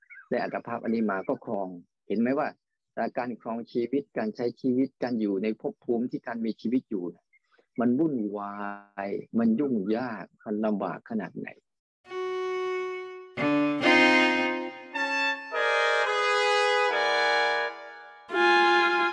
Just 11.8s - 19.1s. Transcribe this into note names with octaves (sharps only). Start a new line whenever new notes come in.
F#4
D3
C4 D#4 F4
C#4 A5
G#4 A#4 C5 D5 D#5 G#5
G#4 B4
G#3 E4 A#4 D5 F#5 G#5
F4 G#5